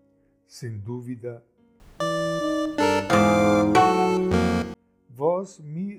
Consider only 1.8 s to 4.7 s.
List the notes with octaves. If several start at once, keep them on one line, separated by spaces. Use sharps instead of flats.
E3 D5
D#4
G2 D4 A4 A#4
E2 G#2 C5 F5 D6
F#3 F#4 A4
F2 A#3